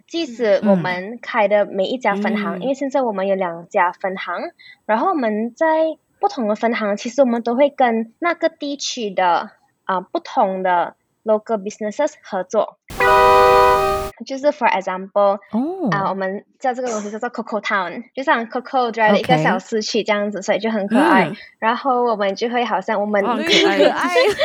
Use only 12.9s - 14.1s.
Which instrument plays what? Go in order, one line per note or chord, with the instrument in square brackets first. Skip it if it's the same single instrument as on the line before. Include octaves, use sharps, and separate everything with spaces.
[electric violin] G4 D#5 [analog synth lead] B4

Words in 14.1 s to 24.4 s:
就是 for example，哦啊，我们叫这个东西叫做 Coco Town，就像 Coco 的一个小市区这样子，所以就很可爱。嗯然后我们就会好像我们 哇很对可爱，